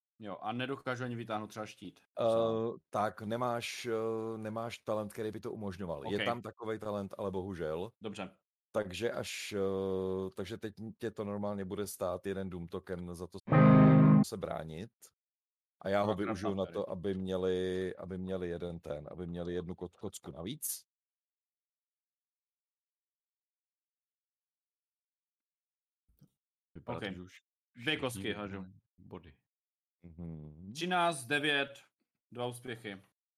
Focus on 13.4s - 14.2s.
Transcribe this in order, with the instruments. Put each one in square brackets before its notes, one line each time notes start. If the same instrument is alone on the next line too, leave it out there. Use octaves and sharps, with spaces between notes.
[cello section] C3 G#3 [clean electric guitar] D#3 C4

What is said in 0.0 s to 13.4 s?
Jo, a nedokážu ani vytáhnout třeba štít. Uh, tak nemáš, uh, nemáš talent, který by to umožňoval. Okay. Je tam takový talent, ale bohužel. Dobře. Takže až, uh, takže teď tě to normálně bude stát jeden Doom token za to